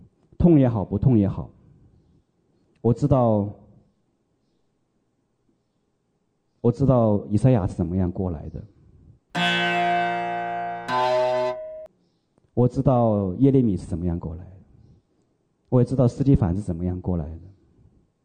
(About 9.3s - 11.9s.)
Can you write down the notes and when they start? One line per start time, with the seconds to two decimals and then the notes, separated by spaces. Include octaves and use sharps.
9.35 A#2 F3
10.88 B2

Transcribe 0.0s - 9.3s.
痛也好，不痛也好，我知道。我知道以赛亚是怎么样过来的，